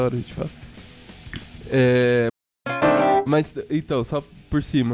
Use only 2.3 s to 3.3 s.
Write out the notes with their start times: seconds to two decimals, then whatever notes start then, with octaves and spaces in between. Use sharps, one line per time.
2.66 C#4 F4
2.82 D#3 A3 C4 D4
2.97 G3 G4 E5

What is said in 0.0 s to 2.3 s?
hora a gente falar. É,